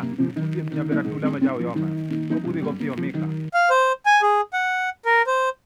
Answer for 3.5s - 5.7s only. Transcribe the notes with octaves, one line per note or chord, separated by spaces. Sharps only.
F5
C5
G#5
G#4
F#5
A#4
C5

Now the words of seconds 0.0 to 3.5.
Uti nya bera tula ma jaw yoma. Ko budi ko pio mika.